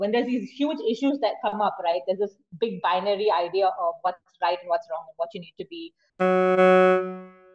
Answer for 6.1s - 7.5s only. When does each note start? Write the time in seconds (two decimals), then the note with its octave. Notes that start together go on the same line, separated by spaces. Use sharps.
6.20 F#3
6.57 F#3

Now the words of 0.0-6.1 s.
when there's these huge issues that come up right there's this big binary idea of what's right and what's wrong and what you need to be